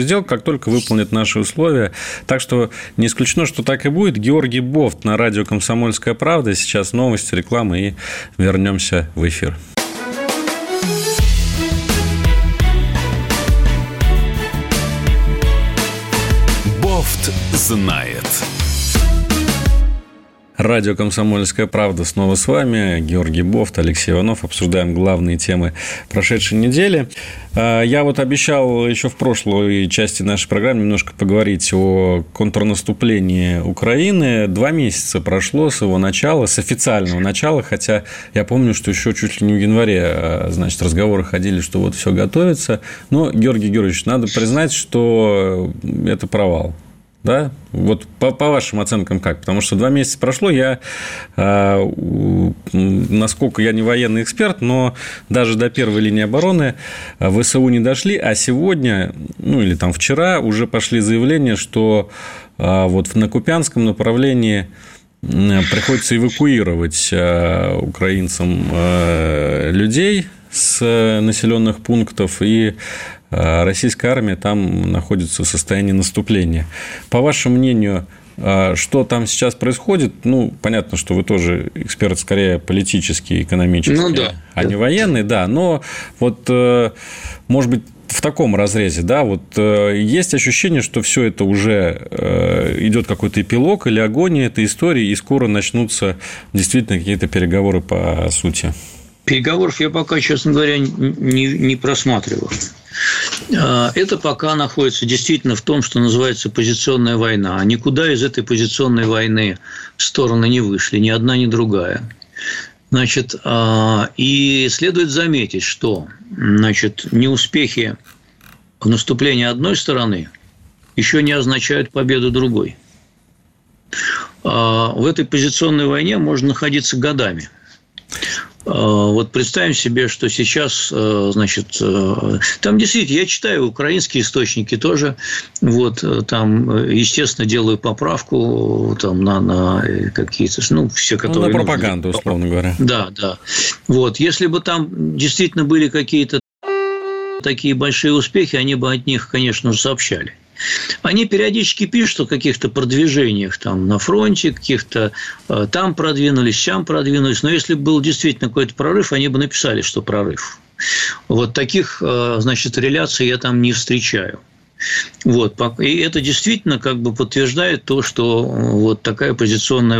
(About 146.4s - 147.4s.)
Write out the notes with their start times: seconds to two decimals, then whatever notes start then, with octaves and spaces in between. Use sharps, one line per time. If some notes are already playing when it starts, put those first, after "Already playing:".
146.64 G4
147.05 G4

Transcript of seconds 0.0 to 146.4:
сделку, как только выполнят наши условия. Так что не исключено, что так и будет. Георгий Бофт на радио «Комсомольская правда». Сейчас новости, реклама, и вернемся в эфир. Знает. Радио «Комсомольская правда» снова с вами. Георгий Бофт, Алексей Иванов. Обсуждаем главные темы прошедшей недели. А, я вот обещал еще в прошлой части нашей программы немножко поговорить о контрнаступлении Украины. Два месяца прошло с его начала, с официального начала, хотя я помню, что еще чуть ли не в январе а, значит, разговоры ходили, что вот все готовится. Но, Георгий Георгиевич, надо признать, что это провал да? Вот по, по вашим оценкам как? Потому что два месяца прошло, я, э, насколько я не военный эксперт, но даже до первой линии обороны в ВСУ не дошли, а сегодня, ну или там вчера уже пошли заявления, что э, вот на Купянском направлении приходится эвакуировать э, украинцам э, людей с населенных пунктов и а российская армия там находится в состоянии наступления. По вашему мнению, а что там сейчас происходит? Ну, понятно, что вы тоже эксперт скорее политический, экономический, ну, да. а не военный, да. Но вот, э, может быть, в таком разрезе, да, вот э, есть ощущение, что все это уже э, идет какой-то эпилог или агония этой истории, и скоро начнутся действительно какие-то переговоры по сути. Переговоров я пока, честно говоря, не, не просматриваю. А, это пока находится действительно в том, что называется позиционная война. А никуда из этой позиционной войны стороны не вышли, ни одна, ни другая. Значит, а, и следует заметить, что значит, неуспехи наступление одной стороны еще не означает победу другой. В этой позиционной войне можно находиться годами. А, вот представим себе, что сейчас, а, значит, там действительно, я читаю украинские источники тоже, вот, там, естественно, делаю поправку там, на, на какие-то, ну, все, которые... Ну, на пропаганду, условно говоря. Да, да. Вот, если бы там действительно были какие-то